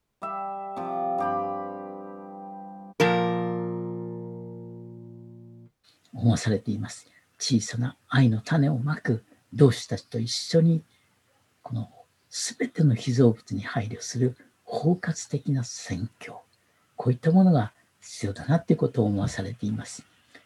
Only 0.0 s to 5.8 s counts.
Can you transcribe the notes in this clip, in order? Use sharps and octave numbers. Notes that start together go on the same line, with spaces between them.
G3 E5
C3 F3
G2 G4 B5
A#2 F3 A#4